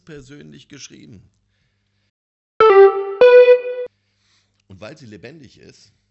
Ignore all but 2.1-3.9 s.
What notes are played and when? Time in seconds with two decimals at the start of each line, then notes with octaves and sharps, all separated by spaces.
2.60 A4
2.70 G4
3.21 B4